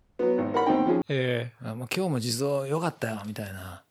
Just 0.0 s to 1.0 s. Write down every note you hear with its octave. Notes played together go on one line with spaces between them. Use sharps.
F#3 B3
G#1
A#4 F#5 B5
D#2 C4 D#4 G5
D#3 F3 C#4 G#4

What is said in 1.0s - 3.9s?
え。あまあ、今日も地蔵良かったよ、みたいな。